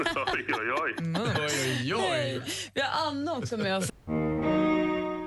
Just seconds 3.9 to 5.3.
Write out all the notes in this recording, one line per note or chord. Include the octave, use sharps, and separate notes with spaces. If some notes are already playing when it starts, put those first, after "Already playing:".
D#2
F#3 D#4